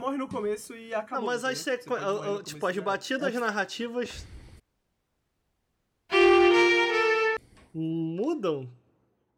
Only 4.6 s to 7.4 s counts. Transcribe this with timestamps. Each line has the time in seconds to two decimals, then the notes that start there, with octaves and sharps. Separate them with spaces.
6.11 F4 G4
6.53 A#4
6.92 A4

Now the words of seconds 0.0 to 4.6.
morre no começo e acaba. Não, mas as sequ... tipo, as batidas é... narrativas